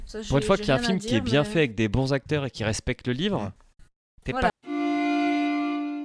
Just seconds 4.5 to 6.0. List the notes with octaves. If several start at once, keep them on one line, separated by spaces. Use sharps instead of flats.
D4 F4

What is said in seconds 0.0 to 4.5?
Ça, Pour une fois qu'il y a un film qui est bien fait avec des bons acteurs et qui respecte le livre, t'es Voilà.